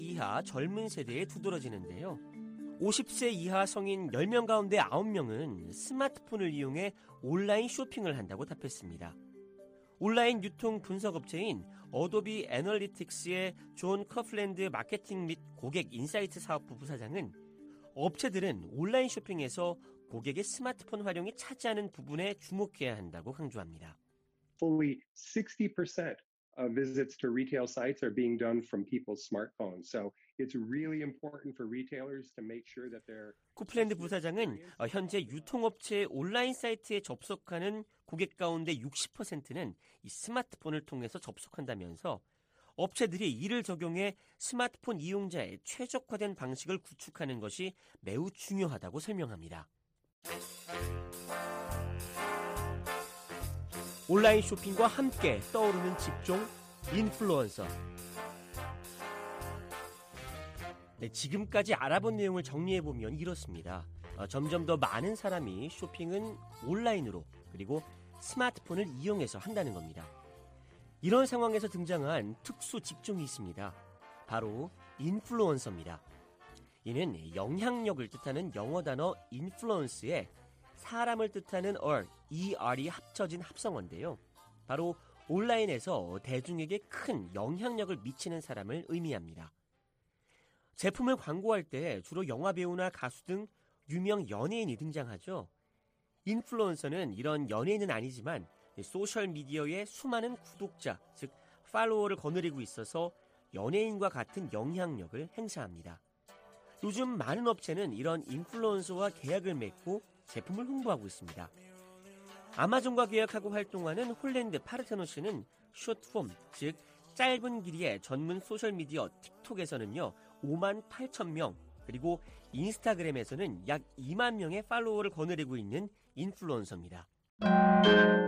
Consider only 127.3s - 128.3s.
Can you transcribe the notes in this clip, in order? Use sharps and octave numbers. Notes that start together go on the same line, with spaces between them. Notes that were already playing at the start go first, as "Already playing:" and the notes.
F#3 G#3 E5 G5
D4 D#4 G#4 C5 G6 G7